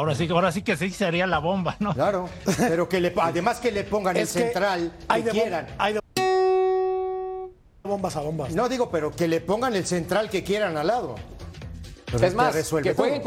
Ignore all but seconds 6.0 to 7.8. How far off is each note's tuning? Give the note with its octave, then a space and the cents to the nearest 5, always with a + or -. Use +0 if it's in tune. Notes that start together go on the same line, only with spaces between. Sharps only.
F#4 +25